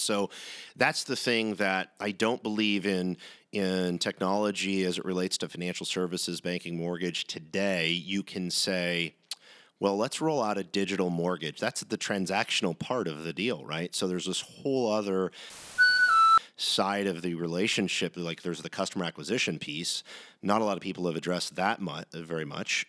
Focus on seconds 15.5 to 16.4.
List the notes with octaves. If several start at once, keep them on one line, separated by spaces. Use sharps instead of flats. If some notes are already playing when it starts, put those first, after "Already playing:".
F#6
F#6
E6